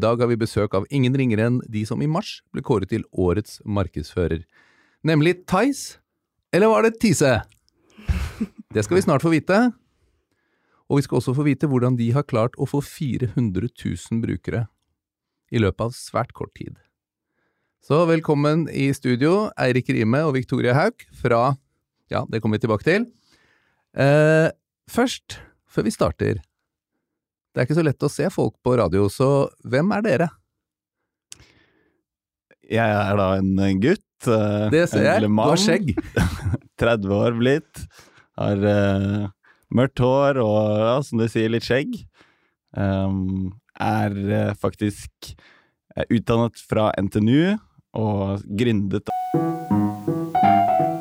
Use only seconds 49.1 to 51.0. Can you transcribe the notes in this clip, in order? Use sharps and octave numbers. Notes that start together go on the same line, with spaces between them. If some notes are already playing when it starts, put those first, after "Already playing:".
Already playing: F#5
E3
G#2
E3
F#5
G#2 F5 G5
E5 F#5
E3